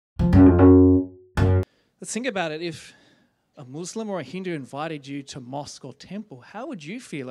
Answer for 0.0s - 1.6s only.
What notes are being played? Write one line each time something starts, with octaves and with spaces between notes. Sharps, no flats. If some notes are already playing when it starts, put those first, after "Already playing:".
F3
F#2
F2
F#2
F#2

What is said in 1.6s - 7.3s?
Let's think about it. If a Muslim or a Hindu invited you to mosque or temple, how would you feel